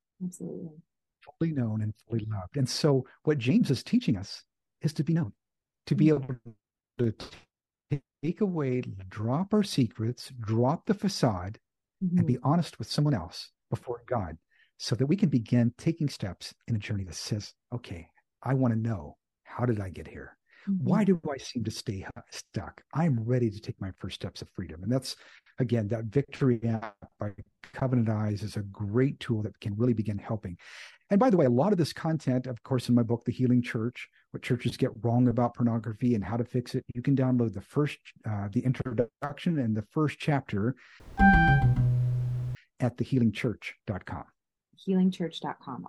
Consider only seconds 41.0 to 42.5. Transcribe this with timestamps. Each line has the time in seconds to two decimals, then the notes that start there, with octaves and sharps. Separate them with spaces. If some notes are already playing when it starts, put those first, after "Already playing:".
41.19 G3 G5
41.33 E3
41.47 C#3
41.62 B2
41.76 B2